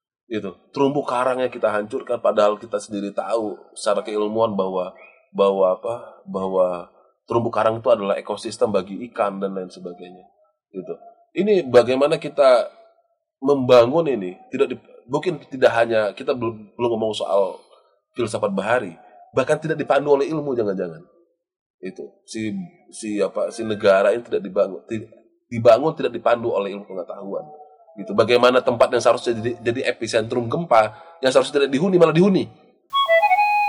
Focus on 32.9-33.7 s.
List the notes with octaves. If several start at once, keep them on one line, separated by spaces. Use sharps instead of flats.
C#6
E5
G#5
F#5
G#5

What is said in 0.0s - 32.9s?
gitu terumbu karangnya kita hancurkan padahal kita sendiri tahu secara keilmuan bahwa bahwa apa bahwa terumbu karang itu adalah ekosistem bagi ikan dan lain sebagainya gitu ini bagaimana kita membangun ini tidak di- mungkin tidak hanya kita belum belum ngomong soal filsafat bahari bahkan tidak dipandu oleh ilmu jangan-jangan itu si si apa si negara ini tidak dibangun ti- dibangun tidak dipandu oleh ilmu pengetahuan gitu bagaimana tempat yang seharusnya jadi, jadi epicentrum gempa yang seharusnya tidak dihuni malah dihuni